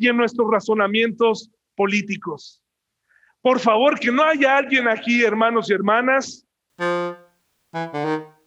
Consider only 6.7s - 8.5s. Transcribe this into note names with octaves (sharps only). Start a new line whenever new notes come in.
F3
E3
D3
D#3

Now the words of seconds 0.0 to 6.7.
y en nuestros razonamientos políticos. Por favor, que no haya alguien aquí, hermanos y hermanas,